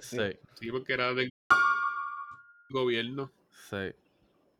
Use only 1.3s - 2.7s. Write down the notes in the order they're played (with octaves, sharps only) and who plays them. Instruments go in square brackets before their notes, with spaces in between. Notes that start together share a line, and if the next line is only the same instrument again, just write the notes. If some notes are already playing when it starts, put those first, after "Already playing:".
[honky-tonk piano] C#6 D6 F6